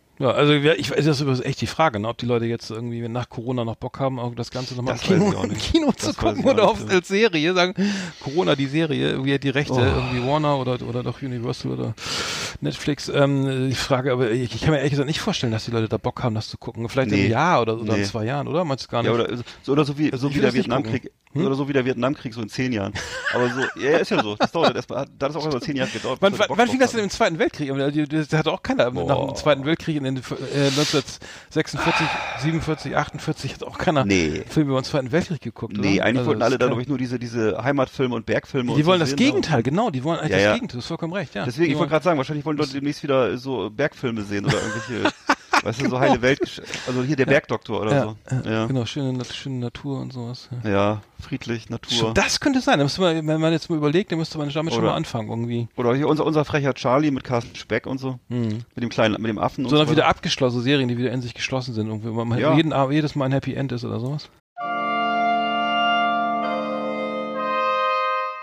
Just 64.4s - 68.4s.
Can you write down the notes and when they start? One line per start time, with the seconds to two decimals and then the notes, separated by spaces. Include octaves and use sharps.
64.59 D3 F3 A3 D5 F5
66.43 C5 D#5
67.36 C5 D#5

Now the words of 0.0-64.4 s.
Ja, also ich weiß, das ist echt die Frage, ne, ob die Leute jetzt irgendwie nach Corona noch Bock haben, auch das Ganze nochmal im Das Kino, im. Kino Das zu weiß gucken oder auf, als Serie, sagen, Corona die Serie, irgendwie hat die Rechte, Oh. irgendwie Warner oder, oder doch Universal oder Netflix. Ähm, ich frage, aber ich, ich kann mir ehrlich gesagt nicht vorstellen, dass die Leute da Bock haben, das zu gucken. Vielleicht Nee. im Jahr oder, oder in Nee. zwei Jahren, oder? Meinst du gar nicht? Ja, oder so, oder so wie, Also, so wie der das Vietnamkrieg. Hm? Oder so wie der Vietnamkrieg, so in zehn Jahren. Aber so, ja, ist ja so. Das dauert erstmal, da hat auch erstmal zehn Jahre gedauert. Wann, wann, fing das denn im Zweiten Weltkrieg? Die- Das hatte auch keiner nach dem. Zweiten Weltkrieg in den äh, 1946, 47, 48 hat auch keiner Nee. Filme über den Zweiten Weltkrieg geguckt. Nee, oder? eigentlich Also wollten alle ist da, kein- glaube ich, nur diese, diese Heimatfilme und Bergfilme und Die so wollen das sehen, Gegenteil, genau, die wollen eigentlich Ja, das ja. Gegenteil, du hast vollkommen recht, ja. Deswegen, Die ich wollte gerade sagen, wahrscheinlich wollen Leute demnächst wieder so Bergfilme sehen oder irgendwelche, weißt du, so heile Welt, also hier der Bergdoktor oder so. ja, genau, schöne, schöne Natur und sowas. Ja. Friedlich, Natur. Das könnte sein, man, wenn man jetzt mal überlegt, dann müsste man damit schon Oder- mal anfangen irgendwie. Oder hier unser, unser frecher Charlie mit Carsten Speck und so. Hm. Mit dem kleinen, mit dem Affen und Sondern so. wieder weiter. abgeschlossene Serien, die wieder in sich geschlossen sind, irgendwie, wo man Ja. jeden, jedes Mal ein Happy End ist oder sowas.